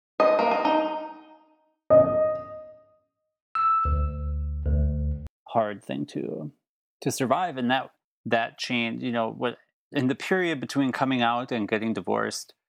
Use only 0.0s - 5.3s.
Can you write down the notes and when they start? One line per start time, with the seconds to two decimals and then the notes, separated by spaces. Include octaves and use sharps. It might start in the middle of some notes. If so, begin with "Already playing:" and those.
0.20 D#5
0.39 A#3
0.51 D#5
0.65 D#4
1.90 D#5
3.55 E6
3.85 D2
4.66 D2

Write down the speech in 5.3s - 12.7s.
hard thing to to survive. And that that changed. You know, what in the period between coming out and getting divorced,